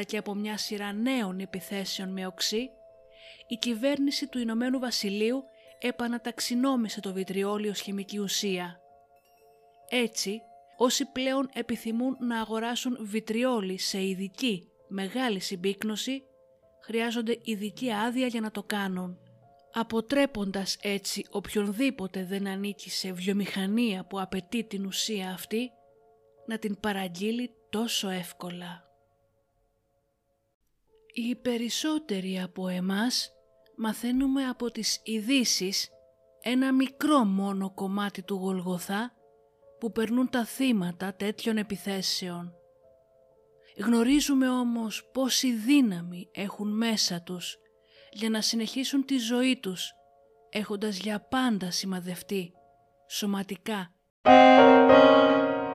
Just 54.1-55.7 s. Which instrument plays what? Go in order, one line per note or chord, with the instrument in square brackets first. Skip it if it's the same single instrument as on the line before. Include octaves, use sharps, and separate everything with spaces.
[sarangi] C4 [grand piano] D#5 F#5
[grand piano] A#4 C#5
[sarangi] C#4 [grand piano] C5 D#5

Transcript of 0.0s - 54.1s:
και από μια σειρά νέων επιθέσεων με οξύ, η κυβέρνηση του Ηνωμένου Βασιλείου επαναταξινόμησε το βιτριόλιο ως χημική ουσία. Έτσι, όσοι πλέον επιθυμούν να αγοράσουν βιτριόλι σε ειδική μεγάλη συμπίκνωση, χρειάζονται ειδική άδεια για να το κάνουν, αποτρέποντας έτσι οποιονδήποτε δεν ανήκει σε βιομηχανία που απαιτεί την ουσία αυτή, να την παραγγείλει τόσο εύκολα. Οι περισσότεροι από εμάς μαθαίνουμε από τις ειδήσει ένα μικρό μόνο κομμάτι του Γολγοθά που περνούν τα θύματα τέτοιων επιθέσεων. Γνωρίζουμε όμως πόση δύναμη έχουν μέσα τους για να συνεχίσουν τη ζωή τους έχοντας για πάντα σημαδευτεί σωματικά